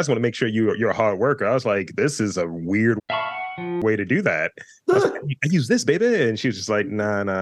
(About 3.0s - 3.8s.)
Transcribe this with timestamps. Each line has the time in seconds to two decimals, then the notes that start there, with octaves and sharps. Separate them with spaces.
3.10 E5 F5 A5 B5 C#6
3.31 F#5
3.58 F3